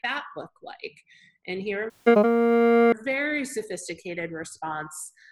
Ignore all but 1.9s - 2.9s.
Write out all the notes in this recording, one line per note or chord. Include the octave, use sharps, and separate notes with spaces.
A#3
G#3
A#3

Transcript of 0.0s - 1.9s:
that look like? And hear